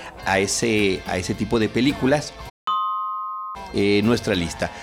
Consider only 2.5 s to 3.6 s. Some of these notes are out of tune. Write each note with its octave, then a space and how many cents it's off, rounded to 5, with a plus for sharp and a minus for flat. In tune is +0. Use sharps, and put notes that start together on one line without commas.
C6 +15 D#6 +15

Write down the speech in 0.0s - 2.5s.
a ese, a ese tipo de películas